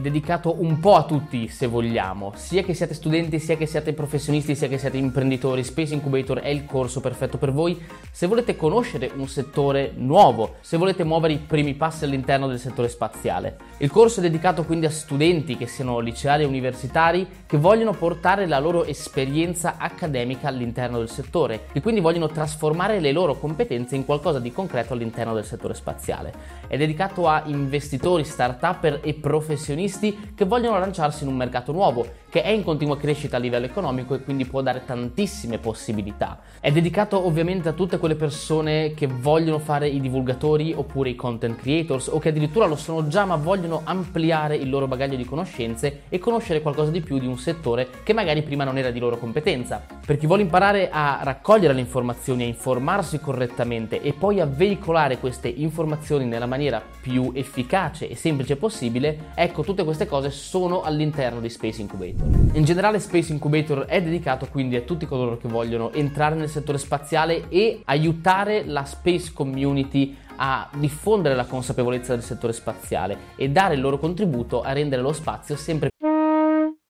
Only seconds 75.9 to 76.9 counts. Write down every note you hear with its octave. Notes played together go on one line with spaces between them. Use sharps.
D#4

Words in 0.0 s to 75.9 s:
dedicato un po' a tutti se vogliamo, sia che siate studenti, sia che siate professionisti, sia che siate imprenditori, Space Incubator è il corso perfetto per voi se volete conoscere un settore nuovo, se volete muovere i primi passi all'interno del settore spaziale. Il corso è dedicato quindi a studenti che siano liceali e universitari che vogliono portare la loro esperienza accademica all'interno del settore e quindi vogliono trasformare le loro competenze in qualcosa di concreto all'interno del settore spaziale. È dedicato a investitori, start-upper e professionisti che vogliono lanciarsi in un mercato mercato nuovo che è in continua crescita a livello economico e quindi può dare tantissime possibilità. È dedicato ovviamente a tutte quelle persone che vogliono fare i divulgatori oppure i content creators o che addirittura lo sono già ma vogliono ampliare il loro bagaglio di conoscenze e conoscere qualcosa di più di un settore che magari prima non era di loro competenza. Per chi vuole imparare a raccogliere le informazioni, a informarsi correttamente e poi a veicolare queste informazioni nella maniera più efficace e semplice possibile, ecco tutte queste cose sono all'interno di Space Incubator. In generale Space Incubator è dedicato quindi a tutti coloro che vogliono entrare nel settore spaziale e aiutare la space community a diffondere la consapevolezza del settore spaziale e dare il loro contributo a rendere lo spazio sempre